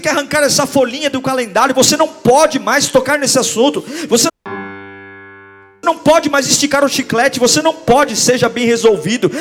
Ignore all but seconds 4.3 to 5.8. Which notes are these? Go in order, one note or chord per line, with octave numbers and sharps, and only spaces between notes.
G2